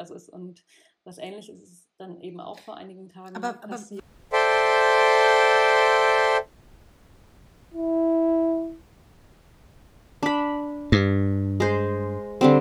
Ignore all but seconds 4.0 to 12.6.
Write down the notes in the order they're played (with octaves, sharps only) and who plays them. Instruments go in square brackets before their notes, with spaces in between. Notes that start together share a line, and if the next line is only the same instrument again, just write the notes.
[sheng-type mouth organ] A4 C5 D5 E5 G5 C6
[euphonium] E4
[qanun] D4 B5
[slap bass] G2
[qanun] G#3 C5
D3 G3 C4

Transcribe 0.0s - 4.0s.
Also ist, und was ähnliches ist dann eben auch vor einigen Tagen aber, passiert.